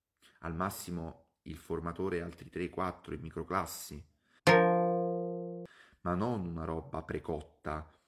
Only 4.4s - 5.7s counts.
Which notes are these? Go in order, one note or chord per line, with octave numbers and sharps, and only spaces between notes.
F3 A#4